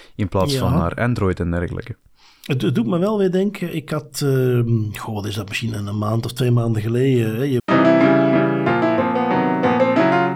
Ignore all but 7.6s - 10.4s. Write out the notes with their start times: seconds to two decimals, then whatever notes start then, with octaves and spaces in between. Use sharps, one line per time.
7.68 C3 E3 G3 D#4
7.85 E4
8.00 C#3 E3 G3
8.33 C#3 E3 G3
8.66 A#2 F3 F4
8.82 E4
8.98 A#2 F3 C4
9.15 B3
9.31 C3 D#3 F#3
9.63 A#2 F3 B3
9.80 C4
9.96 C#3 F#3 E4
10.12 F4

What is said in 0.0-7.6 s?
in plaats ja. van naar Android en dergelijke. Het, doet me wel weer denken. Ik had, uh, goh, wat is dat misschien een maand of twee maanden geleden. Hè? Je